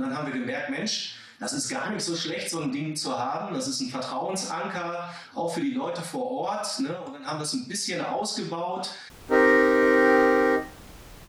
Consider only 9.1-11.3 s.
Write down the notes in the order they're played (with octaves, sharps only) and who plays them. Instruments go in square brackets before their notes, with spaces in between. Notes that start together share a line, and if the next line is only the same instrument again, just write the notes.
[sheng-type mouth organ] C4 D#4 G4 A#4